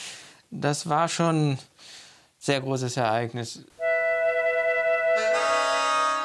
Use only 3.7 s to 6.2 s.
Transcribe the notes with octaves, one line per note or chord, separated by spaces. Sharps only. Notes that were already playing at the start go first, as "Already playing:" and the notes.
B4 E5
A3
C#4 D#4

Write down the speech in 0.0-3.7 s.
das war schon sehr großes Ereignis.